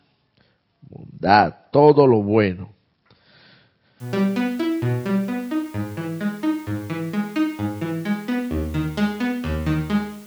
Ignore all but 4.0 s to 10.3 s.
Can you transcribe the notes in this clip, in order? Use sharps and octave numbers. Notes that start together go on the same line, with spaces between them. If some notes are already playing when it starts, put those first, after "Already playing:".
Already playing: B2
G3
B3
E4
B2
G3
B3
D#4
G#2
E3
G#3
D#4
G#2
E3
G#3
D#4
G#2
E3
G#3
B3
D#2
D#3
G#3
B3
D#2
D#3
G#3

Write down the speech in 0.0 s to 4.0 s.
Bondad, todo lo bueno.